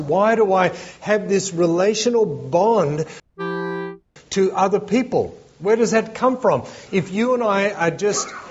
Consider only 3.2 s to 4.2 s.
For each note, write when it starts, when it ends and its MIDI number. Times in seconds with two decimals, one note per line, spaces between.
3.39 3.91 53
3.39 3.91 64
3.39 3.91 67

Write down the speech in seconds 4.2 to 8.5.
to other people? Where does that come from? If you and I are just